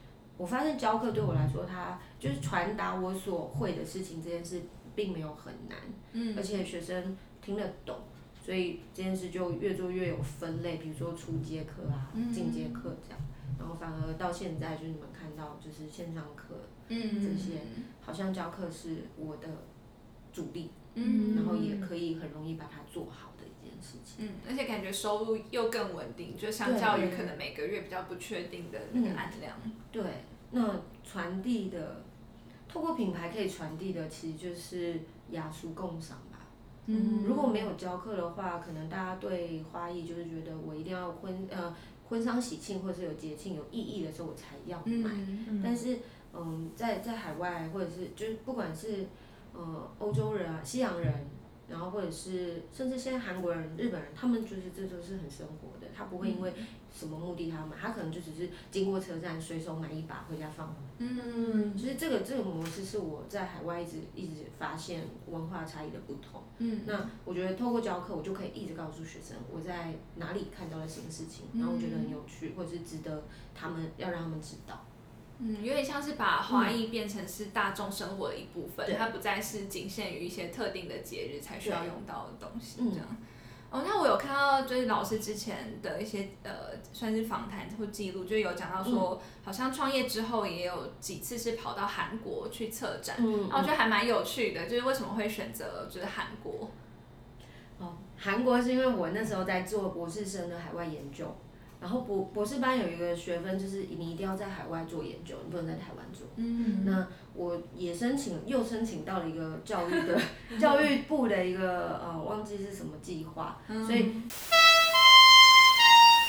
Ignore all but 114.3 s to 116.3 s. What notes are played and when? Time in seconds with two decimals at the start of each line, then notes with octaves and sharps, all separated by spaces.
114.52 E5
114.95 C6
115.79 A#5